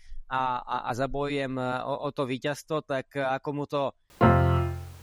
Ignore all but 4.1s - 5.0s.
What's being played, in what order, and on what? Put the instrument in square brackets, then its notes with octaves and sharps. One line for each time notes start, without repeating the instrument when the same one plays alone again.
[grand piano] F2 C3 F3 F4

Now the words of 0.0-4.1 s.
a, a, a zabojujem e, o, o to víťazstvo, tak ako mu to